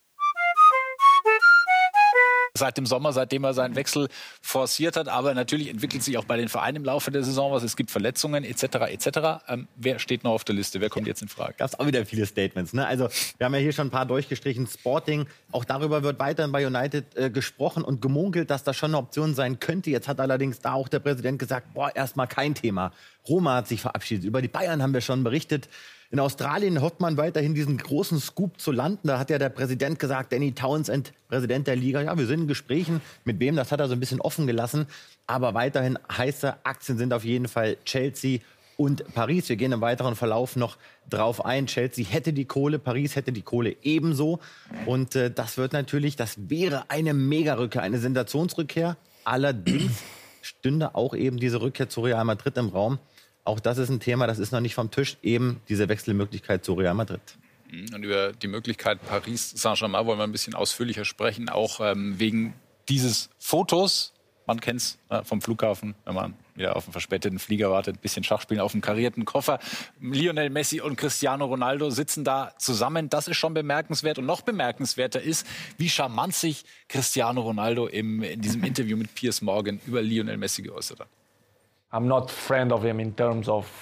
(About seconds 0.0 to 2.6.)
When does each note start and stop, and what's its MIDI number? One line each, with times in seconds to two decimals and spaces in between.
0.20 0.30 86
0.35 0.51 77
0.56 0.71 87
0.73 0.90 72
1.00 1.16 85
1.24 1.38 69
1.40 1.63 89
1.67 1.83 78
1.94 2.13 80
2.15 2.44 71